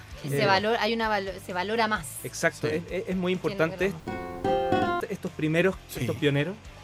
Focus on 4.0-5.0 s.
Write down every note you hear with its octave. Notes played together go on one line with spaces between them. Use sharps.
F2 F#4
F3 G4
F#4
F4